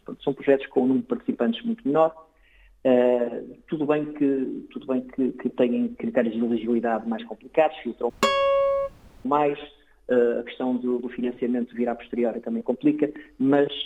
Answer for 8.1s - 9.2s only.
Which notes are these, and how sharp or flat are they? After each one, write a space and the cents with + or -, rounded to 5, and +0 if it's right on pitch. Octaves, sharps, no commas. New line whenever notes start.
C#5 -5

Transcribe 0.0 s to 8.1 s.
Portanto, são projetos com um número de participantes muito menor, uh, tudo bem que, tudo bem que, que têm critérios de elegibilidade mais complicados, filtram